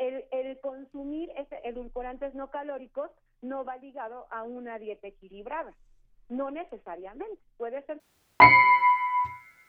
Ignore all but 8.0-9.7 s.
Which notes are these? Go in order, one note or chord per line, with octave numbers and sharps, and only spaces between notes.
B5 C7 C#7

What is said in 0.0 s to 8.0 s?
el, el consumir ese edulcorantes no calóricos no va ligado a una dieta equilibrada. No necesariamente, puede ser